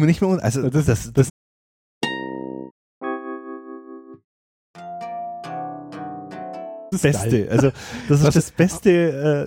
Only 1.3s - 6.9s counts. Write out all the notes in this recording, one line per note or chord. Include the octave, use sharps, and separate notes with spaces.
C2 A#5
C4 E4 G4 C#6 D#6 G#6
F2 F5
A#3 D5
E2 C3 B3 D4 C#5
G2 D#3 F#4
F#3 A3 C4
E4 A4